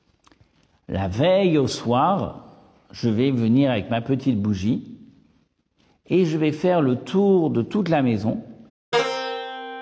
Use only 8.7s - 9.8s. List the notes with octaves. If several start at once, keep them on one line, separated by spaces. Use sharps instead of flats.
A#3
C4